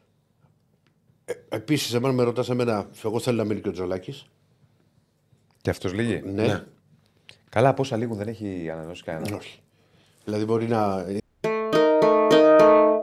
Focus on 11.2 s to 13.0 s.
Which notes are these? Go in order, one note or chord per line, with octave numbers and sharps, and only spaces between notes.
A3
D#4 A#4
A3
D#4 A#4
A3